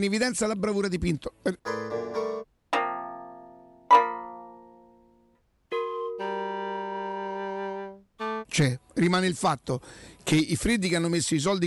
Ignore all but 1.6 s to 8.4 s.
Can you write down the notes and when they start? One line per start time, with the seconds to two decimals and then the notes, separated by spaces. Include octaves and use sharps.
1.65 A2 G#4 A#4 B4 D5 C6
1.90 F#2 A#2 D3
2.14 D3 G3 A3 A#4 C#6
2.73 C3 F3 A#3
3.91 F3 A#3 B5
5.72 F#4 A#4 C6
6.20 G3 A#5
8.20 A3 D6